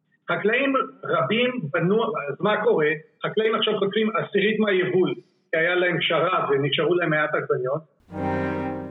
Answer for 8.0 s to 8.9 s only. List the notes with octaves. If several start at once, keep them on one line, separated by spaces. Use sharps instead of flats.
F#2 D#3 G3 C4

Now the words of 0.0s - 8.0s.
חקלאים רבים בנו, אז מה קורה? חקלאים עכשיו חוטפים עשירית מהיבול כי היה להם שרב ונשארו להם מעט עגבניות